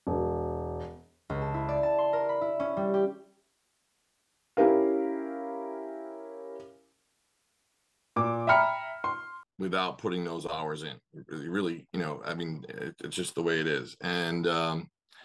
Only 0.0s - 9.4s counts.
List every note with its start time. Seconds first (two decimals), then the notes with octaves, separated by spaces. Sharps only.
0.07 E1
1.30 C#2
1.42 A5
1.54 E4
1.68 D5
1.83 A5
1.98 C6
2.13 A#4
2.29 B5
2.41 E4
2.60 C#4
2.77 G3
2.94 G4
4.57 C#4 E4 G4 A#4 F5
8.16 A#2 D6
8.47 E5 G5 A#5 B5 F6 C#7
9.04 C6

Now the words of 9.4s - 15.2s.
without putting those hours in. Really, you know, I mean, it, it's just the way it is. And um,